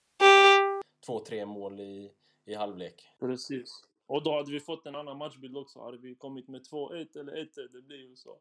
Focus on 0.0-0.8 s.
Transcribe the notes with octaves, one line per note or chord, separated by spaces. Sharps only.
G4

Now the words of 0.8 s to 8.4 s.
två, tre mål i, i halvlek. Precis. Och då hade vi fått en annan matchbild också. Hade vi kommit med 2-1 eller 1-1, det blir ju så.